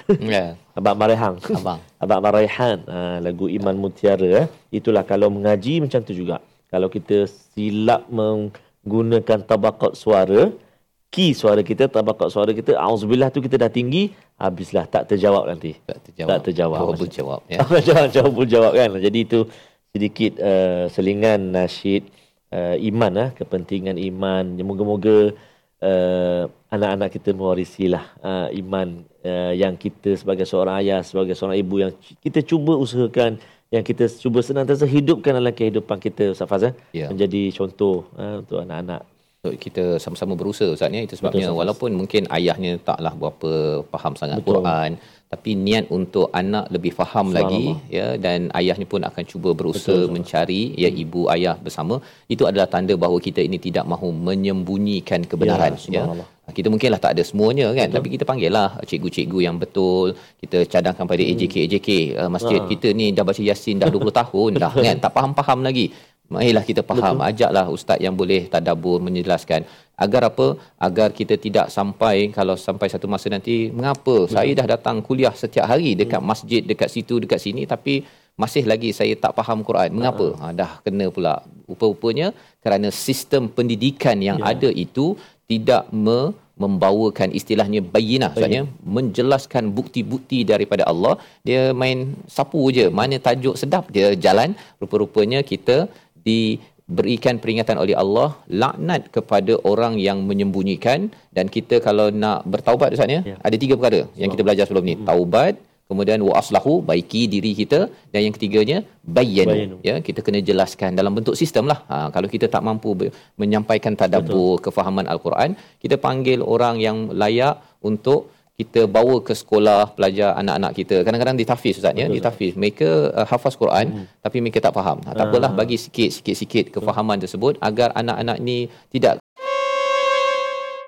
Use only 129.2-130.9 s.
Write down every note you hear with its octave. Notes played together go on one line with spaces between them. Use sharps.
C5 C#5